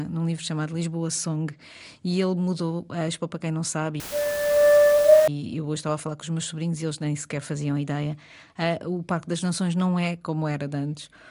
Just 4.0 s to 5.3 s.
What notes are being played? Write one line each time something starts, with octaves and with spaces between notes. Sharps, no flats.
D5
D#5